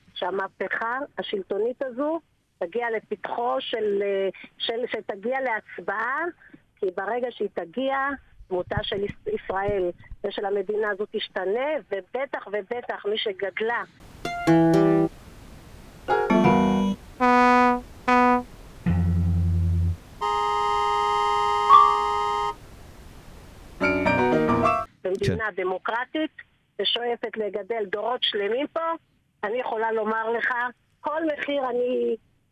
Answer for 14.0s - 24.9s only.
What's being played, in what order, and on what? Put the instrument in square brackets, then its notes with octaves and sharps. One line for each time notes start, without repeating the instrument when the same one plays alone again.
[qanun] F5
E3
G3
[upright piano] F#4 G#4 A#4 [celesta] C5 F6
[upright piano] F3 A3 [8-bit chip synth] G3 [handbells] B3 A5
[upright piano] E2 F#4 F5 [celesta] A#4 B5 D7
[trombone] B3
B3
[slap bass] F2 E3 F3
[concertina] G#4 A#5 C6
[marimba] C#6 D6
[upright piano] F#2 D4 F6 C#7 D7
B1 F#2 D5 A#5 G6 D7
B3 F#4 A#5
D#3 A#3 D#4
A#1 E2 A#4 D6
E5 F5 C#6 D6 E6 E7